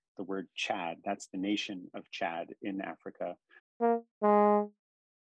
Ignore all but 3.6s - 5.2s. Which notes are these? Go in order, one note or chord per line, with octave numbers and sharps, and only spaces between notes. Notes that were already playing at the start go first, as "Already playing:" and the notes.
A#3
G#3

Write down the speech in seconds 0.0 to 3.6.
the word Chad. That's the nation of Chad in Africa.